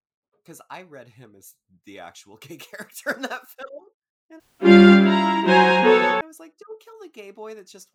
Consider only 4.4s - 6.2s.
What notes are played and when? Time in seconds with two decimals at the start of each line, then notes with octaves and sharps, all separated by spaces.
4.62 G3 C#4 F4 G4 F5
5.03 E4 A#5
5.46 F#3 C5 G#5 A#5
5.83 B3 A4 C#5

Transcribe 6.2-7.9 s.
I was like, don't kill the gay boy that just